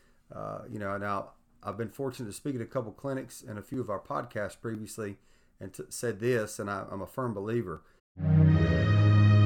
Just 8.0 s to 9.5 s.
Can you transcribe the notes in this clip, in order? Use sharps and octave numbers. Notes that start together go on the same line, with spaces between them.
F#2 D#3
D#2 C#3 E3 D#5
G#2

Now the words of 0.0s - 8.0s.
Uh, you know, now I've been fortunate to speak at a couple clinics and a few of our podcasts previously and t- said this, and I, I'm a firm believer.